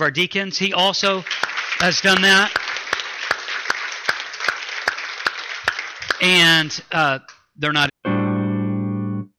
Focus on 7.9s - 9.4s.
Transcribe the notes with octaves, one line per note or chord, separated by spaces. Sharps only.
A2 G3 D4 F#4 C5